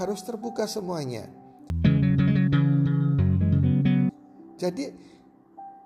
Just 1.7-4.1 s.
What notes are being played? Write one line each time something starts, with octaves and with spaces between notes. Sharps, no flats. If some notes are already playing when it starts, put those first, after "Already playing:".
Already playing: E2
C#3 E3 G#3
F#3
C#3 F#3
G#3
F#3
C#3 E3
C#3
F#2 F#3
E3 G#3
C#3
F#3 B3
F#3 B3